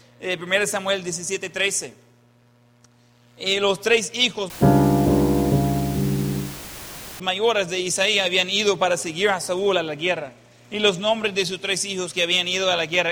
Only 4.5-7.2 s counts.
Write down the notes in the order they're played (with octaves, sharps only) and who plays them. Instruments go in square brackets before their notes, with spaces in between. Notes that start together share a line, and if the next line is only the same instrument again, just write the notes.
[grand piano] C#2 C#3 G3 D4
C#2 C#3 G3 D4
C#2 C#3 G3 D4
C#2 C#3 G3 D4